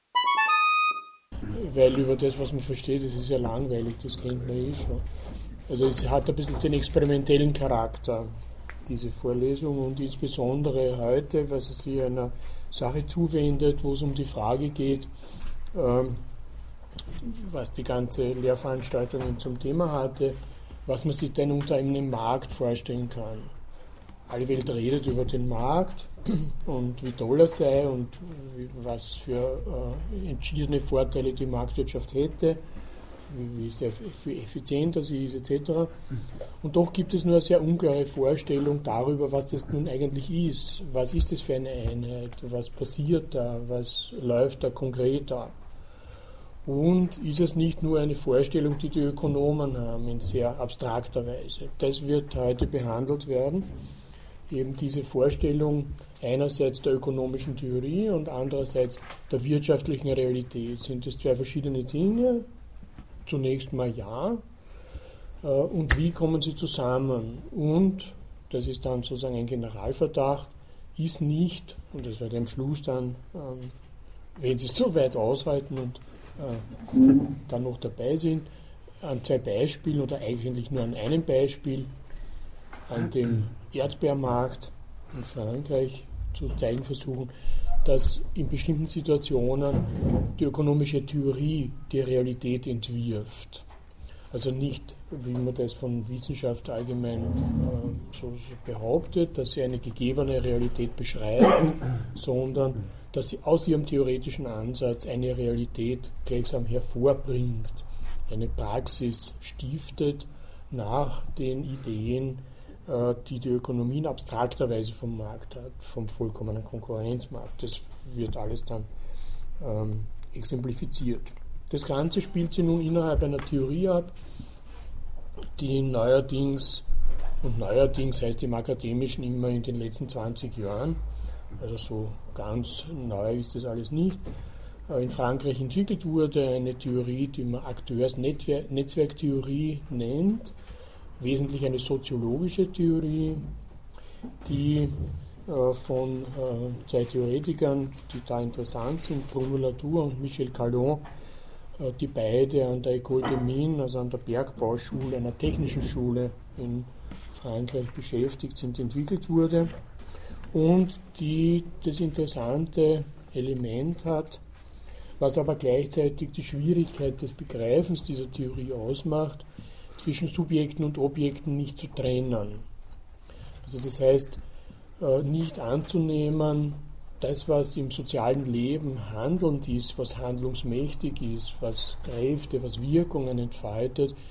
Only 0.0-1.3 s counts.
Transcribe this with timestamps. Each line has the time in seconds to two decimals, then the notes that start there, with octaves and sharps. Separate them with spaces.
0.16 B5
0.27 C#6
0.38 A5
0.49 D#6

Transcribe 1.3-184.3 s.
Weil über das, was man versteht, das ist ja langweilig, das kennt man eh schon. Also es hat ein bisschen den experimentellen Charakter, diese Vorlesung und insbesondere heute, weil sie sich einer Sache zuwendet, wo es um die Frage geht, ähm, was die ganze Lehrveranstaltung zum Thema hatte, was man sich denn unter einem Markt vorstellen kann. Alle Welt redet über den Markt und wie toll er sei und was für äh, entschiedene Vorteile die Marktwirtschaft hätte, wie, wie sehr viel effizienter sie ist etc. Und doch gibt es nur eine sehr ungeheure Vorstellung darüber, was das nun eigentlich ist. Was ist das für eine Einheit? Was passiert da? Was läuft da konkret ab? Und ist es nicht nur eine Vorstellung, die die Ökonomen haben, in sehr abstrakter Weise? Das wird heute behandelt werden. Eben diese Vorstellung einerseits der ökonomischen Theorie und andererseits der wirtschaftlichen Realität. Sind das zwei verschiedene Dinge? Zunächst mal ja. Äh, und wie kommen sie zusammen? Und, das ist dann sozusagen ein Generalverdacht, ist nicht, und das wird am Schluss dann, ähm, wenn Sie es so weit aushalten und dann noch dabei sind, an zwei Beispielen oder eigentlich nur an einem Beispiel, an dem Erdbeermarkt in Frankreich zu zeigen versuchen, dass in bestimmten Situationen die ökonomische Theorie die Realität entwirft. Also nicht, wie man das von Wissenschaft allgemein äh, so, behauptet, dass sie eine gegebene Realität beschreibt, sondern dass sie aus ihrem theoretischen Ansatz eine Realität gleichsam hervorbringt, eine Praxis stiftet nach den Ideen, äh, die die Ökonomie in abstrakter Weise vom Markt hat, vom vollkommenen Konkurrenzmarkt. Das wird alles dann ähm, exemplifiziert. Das Ganze spielt sie nun innerhalb einer Theorie ab, die neuerdings, und neuerdings heißt im Akademischen immer in den letzten 20 Jahren, also so ganz neu ist das alles nicht, in Frankreich entwickelt wurde, eine Theorie, die man Akteursnetzwerktheorie nennt, wesentlich eine soziologische Theorie, die äh, von äh, zwei Theoretikern, die da interessant sind, Bruno Latour und Michel Callon, äh, die beide an der École de Mines, also an der Bergbauschule, einer technischen Schule in Frankreich beschäftigt sind, entwickelt wurde und die das interessante Element hat, was aber gleichzeitig die Schwierigkeit des Begreifens dieser Theorie ausmacht, zwischen Subjekten und Objekten nicht zu trennen. Also das heißt, äh, nicht anzunehmen, das, was im sozialen Leben handelnd ist, was handlungsmächtig ist, was Kräfte, was Wirkungen entfaltet,